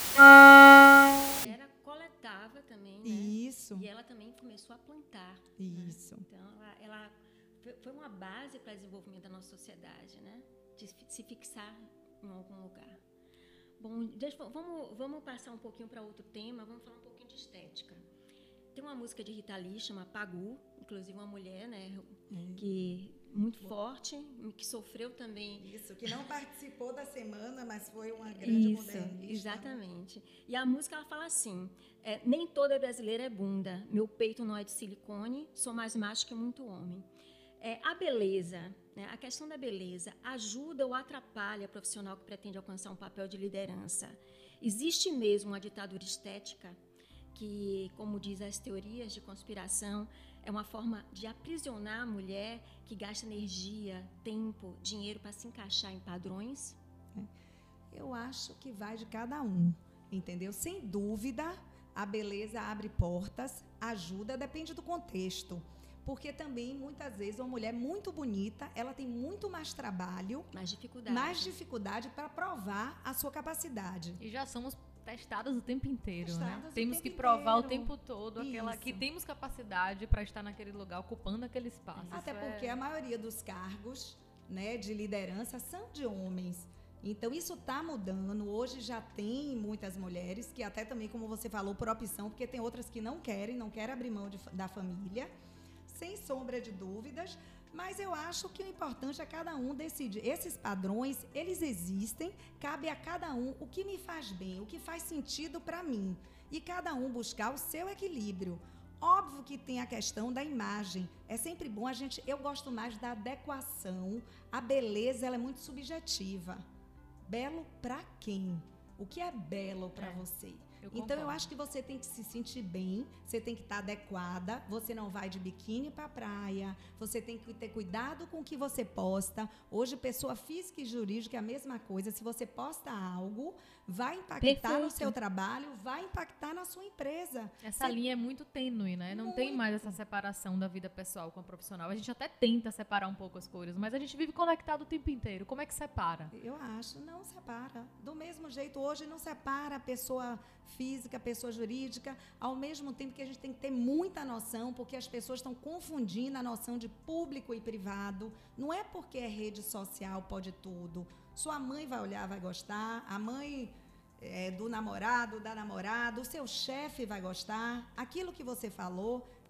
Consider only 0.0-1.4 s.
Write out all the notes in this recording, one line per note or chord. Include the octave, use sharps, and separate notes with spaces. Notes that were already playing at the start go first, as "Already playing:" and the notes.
C#4 F6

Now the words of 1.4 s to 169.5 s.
A mulher coletava também, né? Isso. E ela também começou a plantar. Né? Isso. Né? Então ela, ela, foi uma base para o desenvolvimento da nossa sociedade, né? De se fixar em algum lugar. Bom, vamos, vamos passar um pouquinho para outro tema, vamos falar um pouquinho de estética. Tem uma música de Rita Lee, chama Pagu, inclusive uma mulher, né, é. que muito Bom. forte, que sofreu também. Isso, que não participou da semana, mas foi uma grande Isso, modernista. Exatamente. E a música ela fala assim: é, nem toda brasileira é bunda, meu peito não é de silicone, sou mais macho que muito homem. É, a beleza, né, a questão da beleza, ajuda ou atrapalha a profissional que pretende alcançar um papel de liderança? Existe mesmo uma ditadura estética? que, como diz as teorias de conspiração, é uma forma de aprisionar a mulher que gasta energia, tempo, dinheiro para se encaixar em padrões? É. Eu acho que vai de cada um, entendeu? Sem dúvida, a beleza abre portas, ajuda, depende do contexto. Porque também, muitas vezes, uma mulher muito bonita, ela tem muito mais trabalho, mais dificuldade, mais dificuldade para provar a sua capacidade. E já somos testadas o tempo inteiro, né? testadas né? Temos que provar inteiro. o tempo todo aquela que temos capacidade para estar naquele lugar, ocupando aquele espaço. Até isso porque é... a maioria dos cargos, né, de liderança são de homens. Então isso está mudando. Hoje já tem muitas mulheres que até também, como você falou, por opção, porque tem outras que não querem, não querem abrir mão de, da família, sem sombra de dúvidas. Mas eu acho que o importante é cada um decidir. Esses padrões, eles existem, cabe a cada um o que me faz bem, o que faz sentido para mim. E cada um buscar o seu equilíbrio. Óbvio que tem a questão da imagem. É sempre bom a gente. Eu gosto mais da adequação. A beleza ela é muito subjetiva. Belo para quem? O que é belo para é. você? Eu então eu acho que você tem que se sentir bem, você tem que estar tá adequada, você não vai de biquíni para praia, você tem que ter cuidado com o que você posta. Hoje pessoa física e jurídica é a mesma coisa. Se você posta algo, vai impactar Perfeito. no seu trabalho, vai impactar na sua empresa. Essa você... linha é muito tênue, né? Não muito. tem mais essa separação da vida pessoal com a profissional. A gente até tenta separar um pouco as coisas, mas a gente vive conectado o tempo inteiro. Como é que separa? Eu acho, não separa. Do mesmo jeito, hoje não separa a pessoa física, pessoa jurídica, ao mesmo tempo que a gente tem que ter muita noção, porque as pessoas estão confundindo a noção de público e privado. Não é porque é rede social pode tudo. Sua mãe vai olhar, vai gostar, a mãe é, do namorado, da namorada, o seu chefe vai gostar, aquilo que você falou